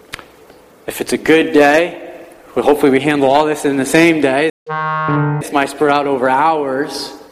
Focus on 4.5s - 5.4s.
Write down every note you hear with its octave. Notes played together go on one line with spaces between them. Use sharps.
D#3
D3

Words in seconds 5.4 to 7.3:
This might spread out over hours,